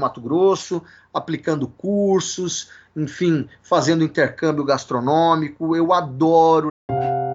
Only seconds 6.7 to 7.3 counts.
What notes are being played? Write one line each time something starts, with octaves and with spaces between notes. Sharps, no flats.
C3 F5
F#5
F5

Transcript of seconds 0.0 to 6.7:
Mato Grosso, aplicando cursos, enfim, fazendo intercâmbio gastronômico. Eu adoro